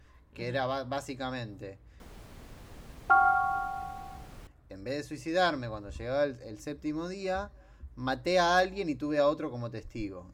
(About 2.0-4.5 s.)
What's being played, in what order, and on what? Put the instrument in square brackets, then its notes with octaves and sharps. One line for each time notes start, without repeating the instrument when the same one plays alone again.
[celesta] F#5 G5 C#6 F6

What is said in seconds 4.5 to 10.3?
en vez de suicidarme cuando llegaba el, séptimo día, maté a alguien y tuve a otro como testigo.